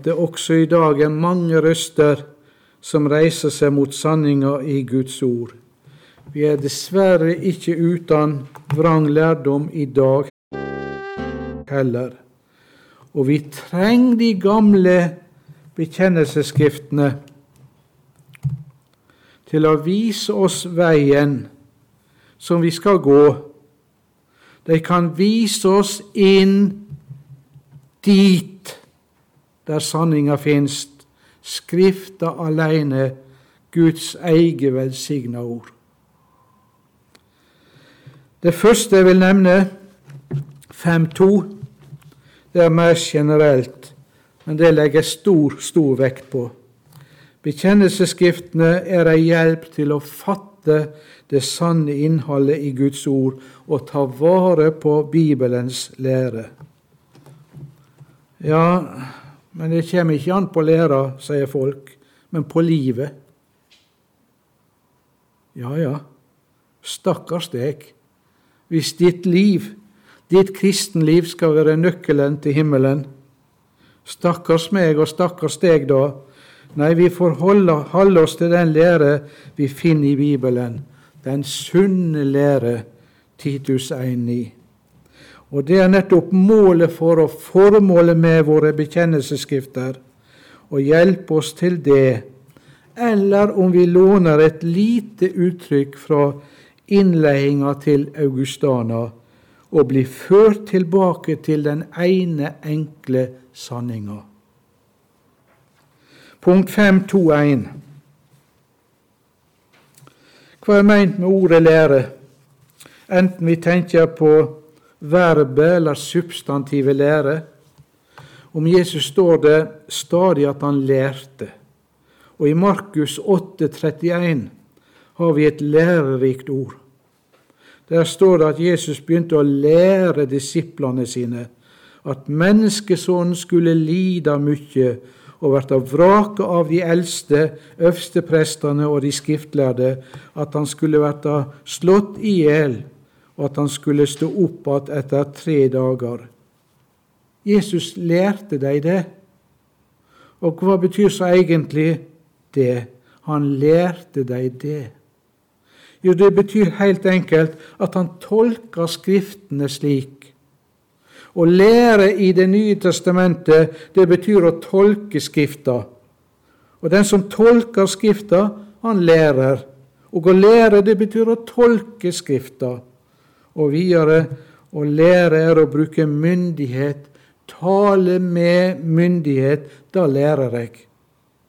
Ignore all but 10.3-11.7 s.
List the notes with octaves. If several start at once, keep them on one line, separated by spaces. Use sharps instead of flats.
C#2 G4
D2 A3 B3 C4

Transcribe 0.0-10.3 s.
det også i dag er mange røster som reiser seg mot sanninga i Guds ord. Vi er dessverre ikke uten vrang lærdom i dag